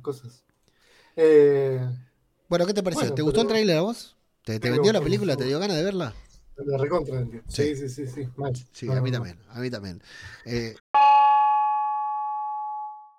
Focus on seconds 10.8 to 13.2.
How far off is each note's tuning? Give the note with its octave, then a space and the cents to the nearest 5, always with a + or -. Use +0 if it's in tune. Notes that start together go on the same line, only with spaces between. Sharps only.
G#5 +35 C#6 +30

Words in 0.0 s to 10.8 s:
cosas. Eh, bueno, ¿qué te pareció? ¿Te gustó el tráiler a vos? ¿Te, vendió la película? ¿Te dio ganas de verla? Me recontra Sí, sí, sí, sí. Sí, a mí también, a mí también. Eh,